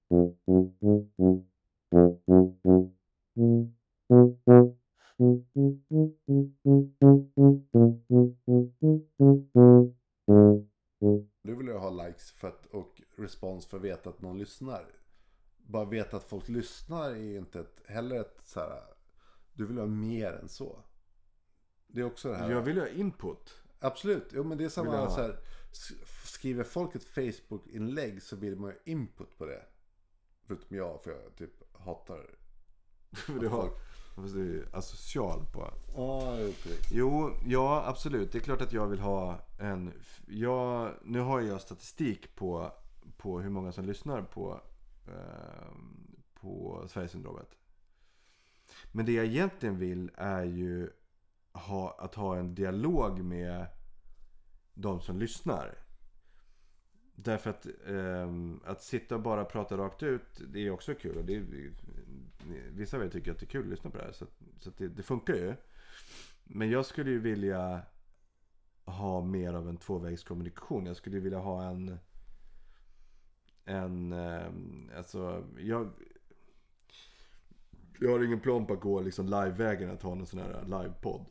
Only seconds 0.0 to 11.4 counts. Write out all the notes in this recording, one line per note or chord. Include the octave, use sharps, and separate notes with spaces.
F2
F#2
G#2
F#2
F2
F#2
F#2
A#2
B2
B2
B2
C#3
D#3
C#3
C#3
C#3
C#3
A#2
B2
B2
D#3
C#3
B2
G#2
G#2